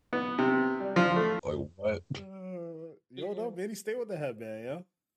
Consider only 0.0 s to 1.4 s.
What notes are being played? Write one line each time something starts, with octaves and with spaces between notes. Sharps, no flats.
B3
C3
G3
F3
A3